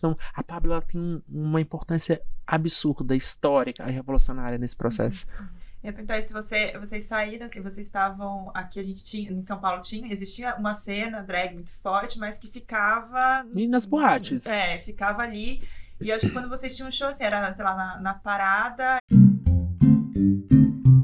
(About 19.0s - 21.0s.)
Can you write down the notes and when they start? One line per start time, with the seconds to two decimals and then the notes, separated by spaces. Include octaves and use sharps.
19.11 C3 G3 A#3
19.46 F2
19.81 D3 A3 C4
20.16 G2
20.51 D3 A3 C4
20.85 C3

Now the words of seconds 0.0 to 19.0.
Então a Pablo ela tem um- uma importância absurda, histórica e revolucionária nesse processo. Eu ia perguntar se você, vocês saíram, assim, vocês estavam aqui, a gente tinha, em São Paulo tinha, existia uma cena drag muito forte, mas que ficava. E nas boates. É, ficava ali. E acho que quando vocês tinham um show, assim, era, sei lá, na, na parada